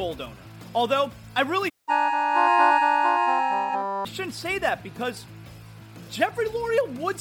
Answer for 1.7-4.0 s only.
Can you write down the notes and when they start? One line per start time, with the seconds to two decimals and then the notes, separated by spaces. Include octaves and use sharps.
1.88 D4 G#5 A#5
2.12 D4
2.35 F4
2.58 D4
2.81 D4
3.04 F4
3.27 C4
3.50 G3
3.72 G3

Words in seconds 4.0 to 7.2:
shouldn't say that because Jeffrey Loria would